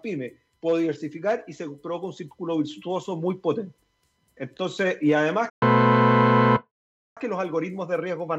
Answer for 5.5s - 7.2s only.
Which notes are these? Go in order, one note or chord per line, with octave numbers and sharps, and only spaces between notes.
B2 A3 B4 C5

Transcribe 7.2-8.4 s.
que los algoritmos de riesgo van